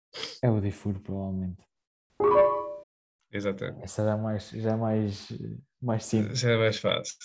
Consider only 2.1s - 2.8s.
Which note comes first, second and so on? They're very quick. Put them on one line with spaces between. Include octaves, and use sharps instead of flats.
G#4 C#6 D6 B5 D5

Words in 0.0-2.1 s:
É o Difur, provavelmente.